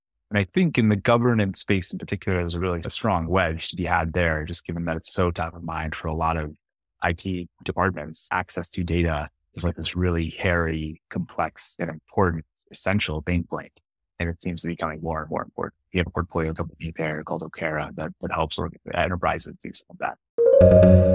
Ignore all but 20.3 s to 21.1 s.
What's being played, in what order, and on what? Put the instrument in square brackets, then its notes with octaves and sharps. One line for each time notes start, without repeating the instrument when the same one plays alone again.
[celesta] A#4
C5
C#5
[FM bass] F#2 [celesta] D#5
[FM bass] F#2 [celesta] D#5
[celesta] C#5
[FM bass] F#2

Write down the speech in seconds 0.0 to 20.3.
And I think in the governance space in particular, there's a really a strong wedge to be had there, just given that it's so top of mind for a lot of IT departments. Access to data is like this really hairy, complex and important, essential pain point. And it seems to be becoming more and more important. We have a portfolio company there called Okera that, that helps enterprises do some of that.